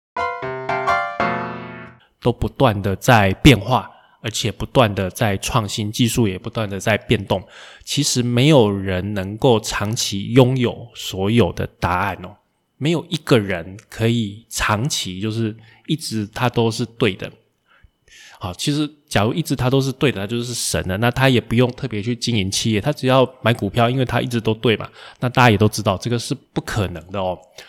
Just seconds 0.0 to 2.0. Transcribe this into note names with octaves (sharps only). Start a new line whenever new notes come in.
B4 F5 B5 C6
C3
C3 F5 G5 A5
D5 F5 G5 C6 C#6
F2 B2 A3 C#5 F5 F6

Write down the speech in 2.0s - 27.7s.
都不断的在变化，而且不断的在创新，技术也不断的在变动。其实没有人能够长期拥有所有的答案哦。没有一个人可以长期就是一直他都是对的，好，其实假如一直他都是对的，他就是神了。那他也不用特别去经营企业，他只要买股票，因为他一直都对嘛。那大家也都知道，这个是不可能的哦。